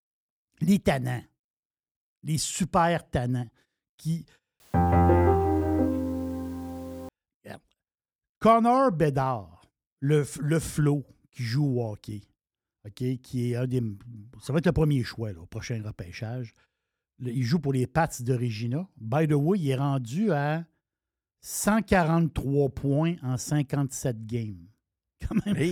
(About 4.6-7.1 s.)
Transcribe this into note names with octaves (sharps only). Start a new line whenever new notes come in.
F2
F2
F3
G4
D#4
D#4
C4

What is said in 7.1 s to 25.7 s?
Regarde. Connor Bedard, le, le flow qui joue au hockey, OK, qui est un des. Ça va être le premier choix au prochain repêchage. Il joue pour les Pats de Regina. By the way, il est rendu à 143 points en 57 games. Quand même,